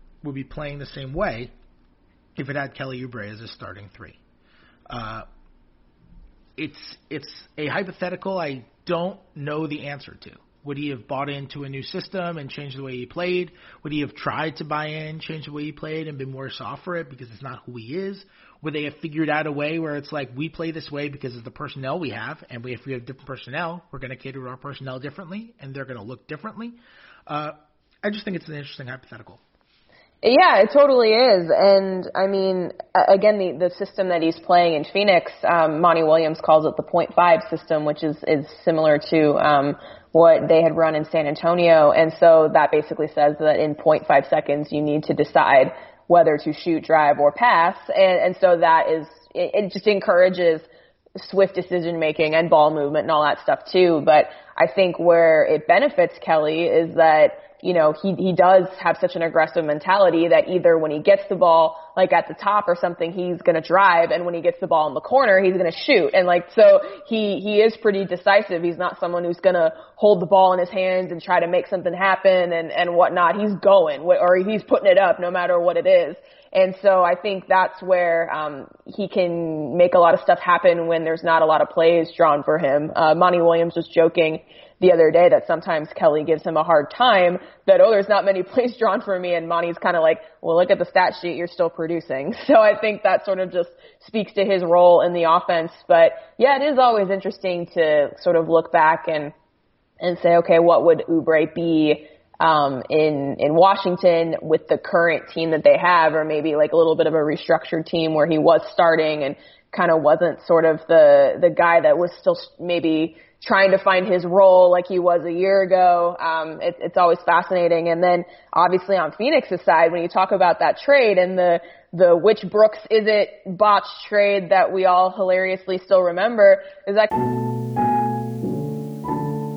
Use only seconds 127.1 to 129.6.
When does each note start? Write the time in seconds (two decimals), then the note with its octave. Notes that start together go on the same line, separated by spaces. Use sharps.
127.11 B2 A3 F4 A5
127.76 B2 A3 F4 G#5
128.43 D3 F3 A3 C#4
129.04 B5
129.08 D3 F3 A3 C#4 A5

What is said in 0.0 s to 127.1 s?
would be playing the same way if it had Kelly Oubre as a starting three. Uh, it's it's a hypothetical I don't know the answer to. Would he have bought into a new system and changed the way he played? Would he have tried to buy in, change the way he played, and been worse off for it because it's not who he is? Would they have figured out a way where it's like we play this way because of the personnel we have, and we, if we have different personnel, we're going to cater to our personnel differently, and they're going to look differently? Uh, I just think it's an interesting hypothetical. Yeah, it totally is. And I mean, again, the, the system that he's playing in Phoenix, um, Monty Williams calls it the point five system, which is, is similar to, um, what they had run in San Antonio. And so that basically says that in 0.5 seconds you need to decide whether to shoot, drive, or pass. And, and so that is, it, it just encourages swift decision making and ball movement and all that stuff too. But I think where it benefits Kelly is that you know, he, he does have such an aggressive mentality that either when he gets the ball, like at the top or something, he's gonna drive, and when he gets the ball in the corner, he's gonna shoot. And like, so he, he is pretty decisive. He's not someone who's gonna hold the ball in his hands and try to make something happen and, and whatnot. He's going, or he's putting it up no matter what it is. And so I think that's where um, he can make a lot of stuff happen when there's not a lot of plays drawn for him. Uh, Monty Williams was joking the other day that sometimes Kelly gives him a hard time that, oh, there's not many plays drawn for me. And Monty's kind of like, well, look at the stat sheet. You're still producing. So I think that sort of just speaks to his role in the offense. But yeah, it is always interesting to sort of look back and, and say, okay, what would Oubre be? Um, in in Washington with the current team that they have, or maybe like a little bit of a restructured team where he was starting and kind of wasn't sort of the the guy that was still maybe trying to find his role like he was a year ago. Um, it, it's always fascinating. And then obviously on Phoenix's side, when you talk about that trade and the the which Brooks is it botched trade that we all hilariously still remember is that